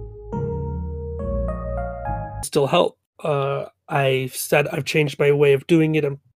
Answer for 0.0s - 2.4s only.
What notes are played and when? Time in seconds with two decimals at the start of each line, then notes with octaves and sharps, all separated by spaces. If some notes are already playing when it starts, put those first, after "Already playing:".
Already playing: G#1 G#2 G#4
0.33 D#2 C#3 F3 G#3 A#4
1.19 A#1 A#2 F3 G#3 C#5
1.48 D#5
1.77 F5
2.05 G#1 G#2 D#3 G#5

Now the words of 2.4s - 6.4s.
still help uh i said i've changed my way of doing it and